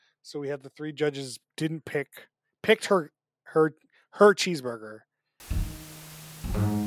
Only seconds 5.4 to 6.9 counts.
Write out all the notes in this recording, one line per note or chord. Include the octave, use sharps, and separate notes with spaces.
D#3
F#2
G#2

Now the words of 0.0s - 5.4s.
so we had the three judges didn't pick picked her her her cheeseburger